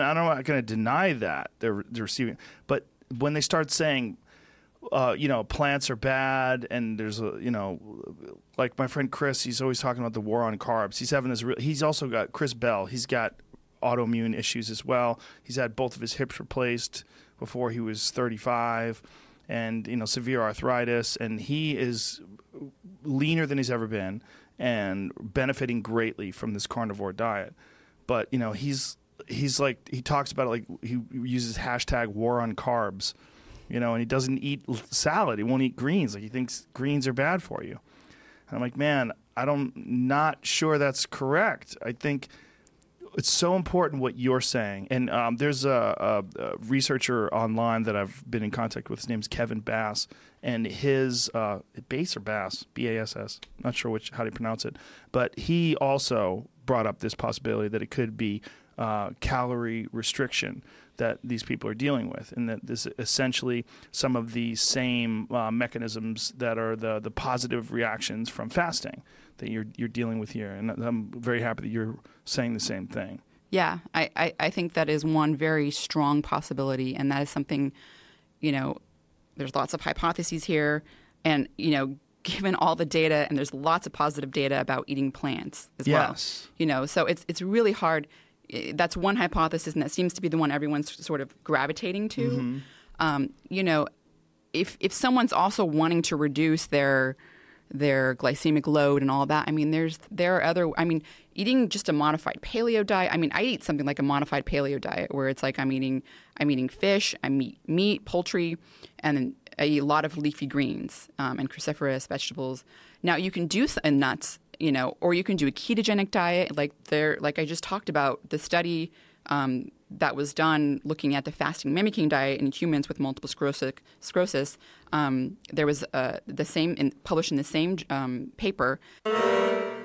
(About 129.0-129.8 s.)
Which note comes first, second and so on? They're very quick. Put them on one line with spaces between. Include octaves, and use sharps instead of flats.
A3 A#3 B2 G3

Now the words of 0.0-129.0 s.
I'm not going to deny that they're they're receiving. But when they start saying, uh, you know, plants are bad, and there's a, you know, like my friend Chris, he's always talking about the war on carbs. He's having this. Real, he's also got Chris Bell. He's got autoimmune issues as well. He's had both of his hips replaced before he was 35, and you know, severe arthritis, and he is leaner than he's ever been and benefiting greatly from this carnivore diet. But you know, he's he's like he talks about it like he uses hashtag war on carbs, you know, and he doesn't eat salad. He won't eat greens. Like he thinks greens are bad for you. And I'm like, man, I don't not sure that's correct. I think it's so important what you're saying. And um, there's a, a, a, researcher online that I've been in contact with. His name's Kevin Bass, and his uh, Bass or Bass, B A S S. Not sure which how to pronounce it, but he also brought up this possibility that it could be uh, calorie restriction that these people are dealing with, and that this essentially some of the same uh, mechanisms that are the the positive reactions from fasting that you're you're dealing with here. And I'm very happy that you're saying the same thing. Yeah, I, I, I think that is one very strong possibility, and that is something, you know, there's lots of hypotheses here, and you know, given all the data, and there's lots of positive data about eating plants as yes. well. You know, so it's it's really hard that's one hypothesis, and that seems to be the one everyone's sort of gravitating to. Mm-hmm. Um, you know, if if someone's also wanting to reduce their their glycemic load and all that, I mean, there's there are other. I mean, eating just a modified paleo diet. I mean, I eat something like a modified paleo diet where it's like I'm eating I'm eating fish, I eat meat, poultry, and I eat a lot of leafy greens um, and cruciferous vegetables. Now you can do and nuts you know, or you can do a ketogenic diet, like there, like I just talked about the study um, that was done looking at the fasting mimicking diet in humans with multiple sclerosis. sclerosis um, there was uh, the same in, published in the same um, paper.